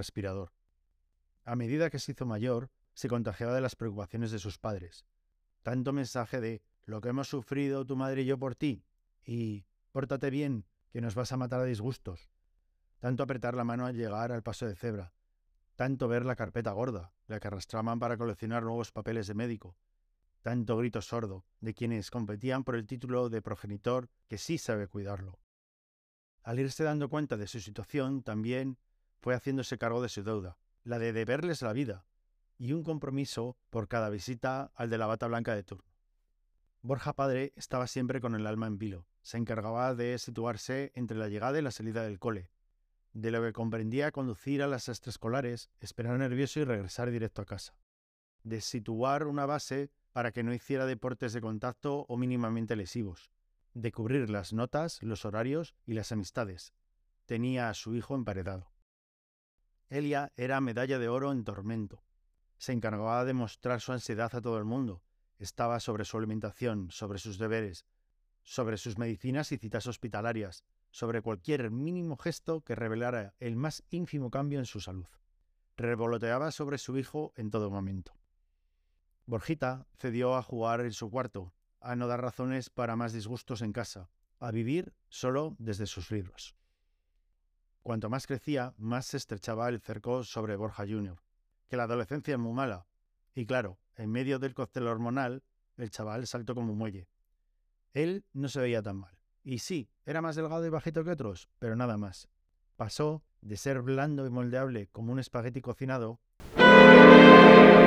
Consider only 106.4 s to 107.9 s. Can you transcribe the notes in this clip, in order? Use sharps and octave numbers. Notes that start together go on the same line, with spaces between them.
D3 F3 G#3 B3 D4 B4
C5